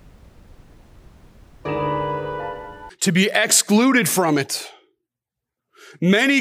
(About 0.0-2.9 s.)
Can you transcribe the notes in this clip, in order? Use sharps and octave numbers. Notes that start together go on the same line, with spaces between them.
D2 G#2 G#4 A#4 B4 D5 B5 E7
F5 A5